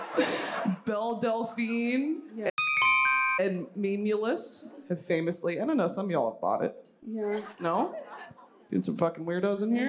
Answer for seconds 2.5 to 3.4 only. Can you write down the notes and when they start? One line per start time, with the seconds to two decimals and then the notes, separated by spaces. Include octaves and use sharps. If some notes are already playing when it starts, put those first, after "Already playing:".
2.58 D#6 D#7
2.67 D7
2.77 C#7
2.82 C6 D7
3.05 G6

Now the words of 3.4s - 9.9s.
and Memulus have famously, I don't know some of y'all have bought it. Yeah. No? Doing some fucking weirdos in here?